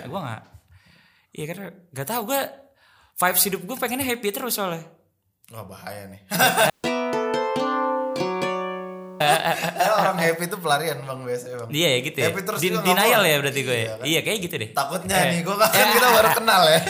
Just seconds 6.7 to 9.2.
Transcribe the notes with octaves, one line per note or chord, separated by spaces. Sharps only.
B3 E5 A#5 D6
A4
C5
C4 D4
F#3 C#5 D6
C#5 D5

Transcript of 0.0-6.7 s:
Gua nggak. Iya karena nggak tahu gua vibes hidup gue pengennya happy terus soalnya. Wah bahaya nih.